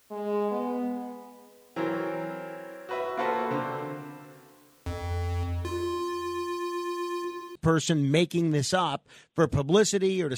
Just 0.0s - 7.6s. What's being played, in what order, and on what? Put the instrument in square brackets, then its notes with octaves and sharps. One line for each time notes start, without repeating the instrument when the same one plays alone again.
[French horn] G#3
B3
[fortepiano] E3 F#3 C4 A#4
F#4 B4 E5
A#3 F4 F#4 A4 B4 C5
D3 C4
[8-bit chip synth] F2
F4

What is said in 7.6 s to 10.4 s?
person making this up for publicity or to